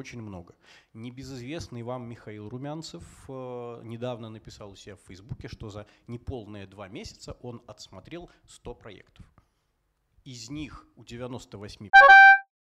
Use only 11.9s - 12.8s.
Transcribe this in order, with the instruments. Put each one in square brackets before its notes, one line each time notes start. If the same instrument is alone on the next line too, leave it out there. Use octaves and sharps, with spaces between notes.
[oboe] G5
C#5
G5